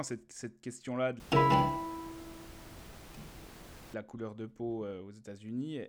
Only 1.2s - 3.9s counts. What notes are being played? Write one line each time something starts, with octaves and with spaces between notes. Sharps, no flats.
C#3 E4 A#4 B5
E3 C4 D4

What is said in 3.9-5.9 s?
la couleur de peau aux États-Unis,